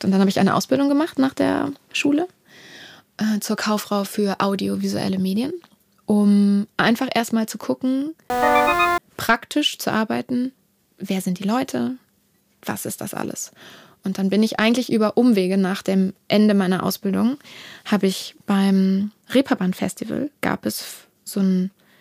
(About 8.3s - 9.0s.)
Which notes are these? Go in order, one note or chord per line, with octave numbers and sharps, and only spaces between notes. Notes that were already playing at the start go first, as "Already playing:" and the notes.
Already playing: B3
D4 D#5
D6
F4 D#6
D#6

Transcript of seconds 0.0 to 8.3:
Und dann habe ich eine Ausbildung gemacht nach der Schule äh, zur Kauffrau für audiovisuelle Medien, um einfach erstmal zu gucken,